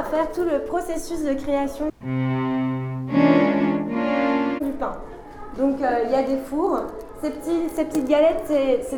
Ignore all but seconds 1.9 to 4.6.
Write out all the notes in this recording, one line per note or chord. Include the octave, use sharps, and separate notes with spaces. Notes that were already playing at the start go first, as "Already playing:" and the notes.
C3
E3 G#3 A#3 C#4 D4 F4
A#3 C#4 D4 F4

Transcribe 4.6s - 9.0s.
du pain. Donc euh, il y a des fours. Ces, petits, ces petites galettes, c'est